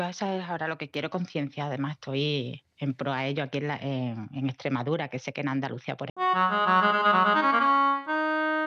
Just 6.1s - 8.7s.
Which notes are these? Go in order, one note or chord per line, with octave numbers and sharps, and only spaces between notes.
F#4
F#3
G#3
F#3
G#3
G#3
G#3
F#3
G#3
D#4
C#4
A#3
C#4
D#4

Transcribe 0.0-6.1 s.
Yo eso es ahora lo que quiero concienciar. Además, estoy en pro a ello aquí en, Extremadura, que sé que en Andalucía, por